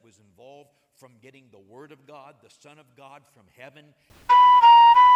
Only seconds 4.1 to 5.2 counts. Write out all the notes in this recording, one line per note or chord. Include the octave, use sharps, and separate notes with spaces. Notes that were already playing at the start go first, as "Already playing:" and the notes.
B5
A#5
B5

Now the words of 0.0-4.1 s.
was involved from getting the Word of God, the Son of God from heaven